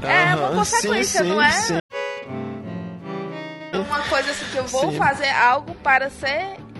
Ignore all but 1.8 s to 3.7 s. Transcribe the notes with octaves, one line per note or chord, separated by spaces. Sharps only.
G#4 B4 C#5
G2 C3 A3
F#2 A2 F3
C#3 E3 G3
D#4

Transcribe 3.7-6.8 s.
uma coisa assim que eu vou fazer algo para ser